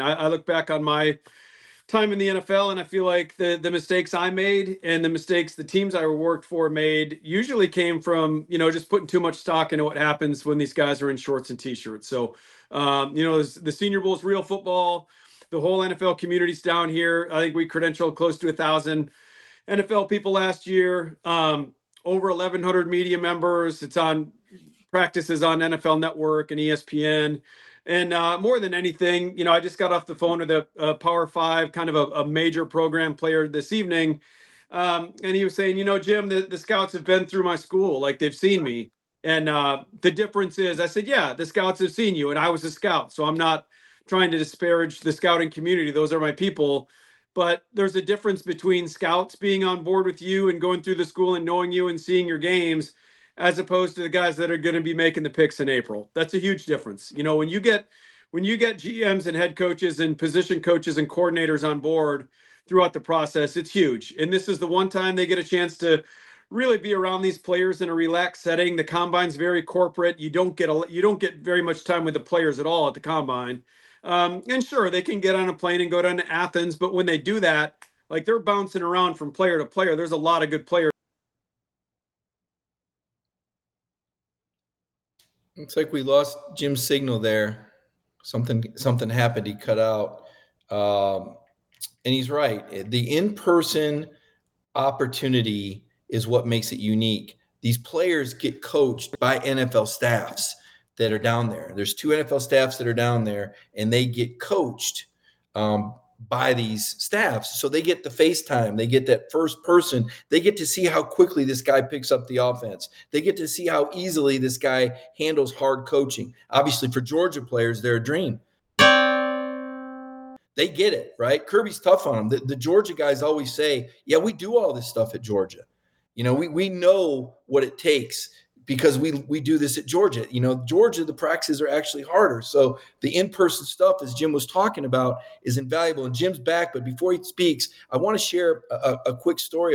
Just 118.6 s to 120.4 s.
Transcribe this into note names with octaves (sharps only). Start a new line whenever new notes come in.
C4 C#5 D5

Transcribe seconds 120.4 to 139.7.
They get it, right? Kirby's tough on them. The, the Georgia guys always say, Yeah, we do all this stuff at Georgia. You know, we we know what it takes because we we do this at Georgia. You know, Georgia the practices are actually harder. So the in-person stuff, as Jim was talking about, is invaluable. And Jim's back, but before he speaks, I want to share a, a quick story